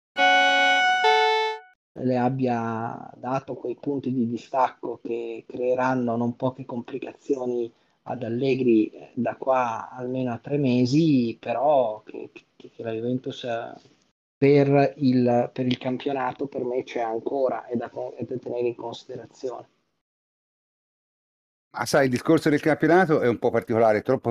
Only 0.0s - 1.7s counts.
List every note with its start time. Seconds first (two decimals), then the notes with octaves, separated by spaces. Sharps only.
0.18 C#4 F#5
1.04 A4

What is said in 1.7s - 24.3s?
le abbia dato quei punti di distacco che creeranno non poche complicazioni ad Allegri eh, da qua almeno a tre mesi, però che, che, che la Juventus eh, per il, per il, campionato per me c'è ancora e da, è da tenere in considerazione. Ma sai, il discorso del campionato è un po' particolare, è troppo